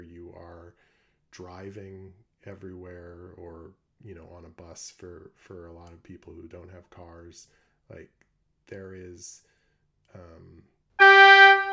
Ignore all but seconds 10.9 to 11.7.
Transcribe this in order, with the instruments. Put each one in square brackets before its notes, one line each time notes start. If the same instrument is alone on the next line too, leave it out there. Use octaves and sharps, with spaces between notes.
[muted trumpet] G4 [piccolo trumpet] G5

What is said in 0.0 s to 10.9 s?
you are driving everywhere or you know on a bus for for a lot of people who don't have cars like there is um,